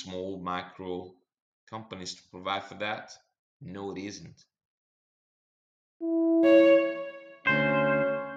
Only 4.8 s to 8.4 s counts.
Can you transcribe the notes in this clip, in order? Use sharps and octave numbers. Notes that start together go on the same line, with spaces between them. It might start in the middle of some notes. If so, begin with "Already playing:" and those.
E4
C#5
D2 C#4 C5